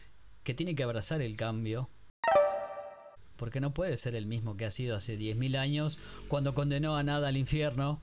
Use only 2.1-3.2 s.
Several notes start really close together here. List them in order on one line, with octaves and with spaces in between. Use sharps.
A#5 E5 G5 D5